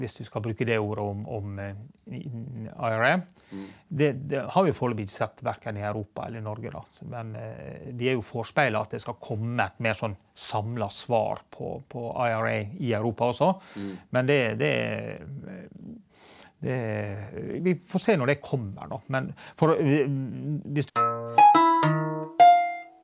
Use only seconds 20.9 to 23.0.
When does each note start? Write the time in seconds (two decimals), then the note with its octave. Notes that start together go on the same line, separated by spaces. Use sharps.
20.96 A#2
21.38 G#5
21.55 E4
21.83 D#3
22.40 F5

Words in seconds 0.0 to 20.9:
hvis du skal bruke det ordet om, om uh, IRA. Mm. Det, det, har vi foreløpig ikke sett verken i Europa eller i Norge. Da. Men uh, vi er jo forespeila at det skal komme et mer sånn samla svar på, på, IRA i Europa også. Mm. Men det, det, det, Vi får se når det kommer. Da. Men for, hvis